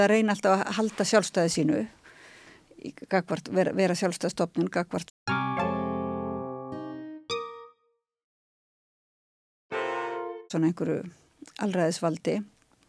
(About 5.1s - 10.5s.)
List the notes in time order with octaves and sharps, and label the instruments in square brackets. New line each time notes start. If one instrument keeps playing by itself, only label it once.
[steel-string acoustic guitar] C3 G3 [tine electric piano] G#5 C#6 D6 [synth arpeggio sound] A#5 F6
[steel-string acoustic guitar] F2 G#3 A4 [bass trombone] C3 [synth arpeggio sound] C#5 F5 A5
[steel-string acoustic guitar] D#4
[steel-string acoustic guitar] A#4 [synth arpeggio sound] D6 D#6
[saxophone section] A2 C3 [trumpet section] F4 A#4 [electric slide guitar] A4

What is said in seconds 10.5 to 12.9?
svona einhverju allraðisvaldi